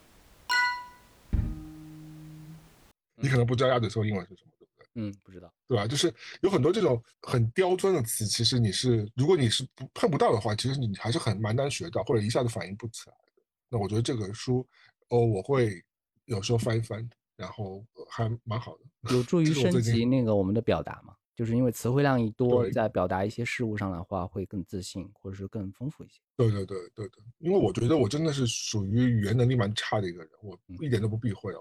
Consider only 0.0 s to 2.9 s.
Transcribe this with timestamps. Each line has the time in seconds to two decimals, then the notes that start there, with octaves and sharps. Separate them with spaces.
0.50 B5 F#6 B6
1.33 D#3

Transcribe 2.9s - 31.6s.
你可能不知道鸭嘴兽英文是什么？嗯，不知道。对吧？就是有很多这种很刁钻的词，其实你是如果你是不碰不到的话，其实你还是很蛮难学到，或者一下子反应不起来的。那我觉得这个书，哦，我会有时候翻一翻，然后呃还蛮好的。有助于升级那个我们的表达嘛？就是因为词汇量一多，在表达一些事物上的话，会更自信，或者是更丰富一些。对对对对对，因为我觉得我真的是属于语言能力蛮差的一个人，我一点都不避讳啊。